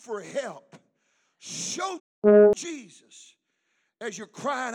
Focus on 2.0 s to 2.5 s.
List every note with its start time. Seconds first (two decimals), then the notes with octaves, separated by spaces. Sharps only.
2.25 G#3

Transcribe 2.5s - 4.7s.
Jesus as you're crying